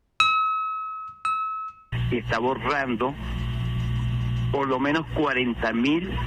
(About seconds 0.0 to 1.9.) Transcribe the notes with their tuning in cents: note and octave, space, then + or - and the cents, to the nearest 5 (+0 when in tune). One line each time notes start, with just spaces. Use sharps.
E6 -45
E6 -35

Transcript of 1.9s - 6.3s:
y está borrando por lo menos 40 mil